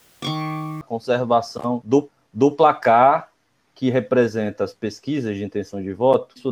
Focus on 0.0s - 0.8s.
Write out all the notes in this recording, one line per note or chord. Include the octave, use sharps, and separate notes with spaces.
D#3 C#6 D6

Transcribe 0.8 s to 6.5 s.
conservação do, do placar que representa as pesquisas de intenção de voto, isso